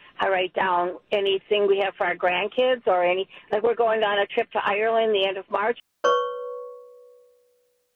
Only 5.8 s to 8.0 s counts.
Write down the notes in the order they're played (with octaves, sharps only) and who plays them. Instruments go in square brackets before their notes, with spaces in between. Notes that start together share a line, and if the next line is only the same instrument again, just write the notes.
[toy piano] B4 C#5 C#6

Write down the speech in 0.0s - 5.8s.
I write down anything we have for our grandkids or any, like we're going on a trip to Ireland the end of March.